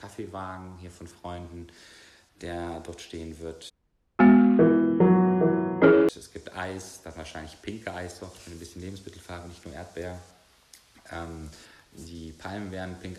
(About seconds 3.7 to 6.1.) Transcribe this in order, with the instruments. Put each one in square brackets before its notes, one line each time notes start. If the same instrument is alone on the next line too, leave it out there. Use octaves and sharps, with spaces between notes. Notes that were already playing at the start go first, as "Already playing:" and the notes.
[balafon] G#3 B3 F#4
[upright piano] E3
F#3
E3
[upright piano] E3 [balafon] C#4 G#4 C#5